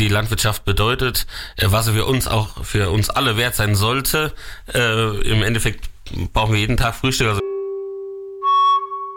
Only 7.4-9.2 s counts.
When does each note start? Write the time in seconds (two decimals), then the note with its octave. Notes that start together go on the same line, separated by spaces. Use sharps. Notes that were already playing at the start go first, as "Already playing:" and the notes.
Already playing: G4
8.43 C#6